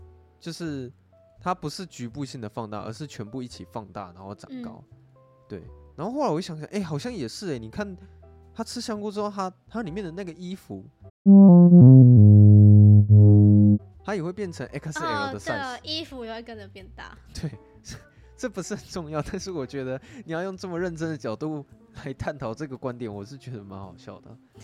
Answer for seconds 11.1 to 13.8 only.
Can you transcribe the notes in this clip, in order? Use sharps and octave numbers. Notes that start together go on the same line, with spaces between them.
G3
F3
F3
B2
C3
B2
G#2
G#2